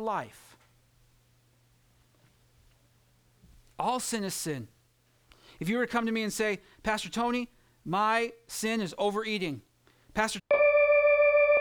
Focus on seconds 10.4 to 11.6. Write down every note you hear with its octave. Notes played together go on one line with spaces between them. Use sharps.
D5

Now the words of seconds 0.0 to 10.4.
life. All sin is sin. If you were to come to me and say, Pastor Tony, my sin is overeating. Pastor